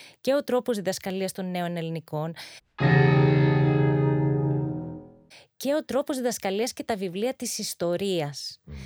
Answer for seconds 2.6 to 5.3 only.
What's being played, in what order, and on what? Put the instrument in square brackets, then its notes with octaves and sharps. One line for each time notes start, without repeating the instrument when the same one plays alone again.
[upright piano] E1 A#6 [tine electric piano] C#3 G4 F#5 [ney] D#4 [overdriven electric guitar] G#4 A5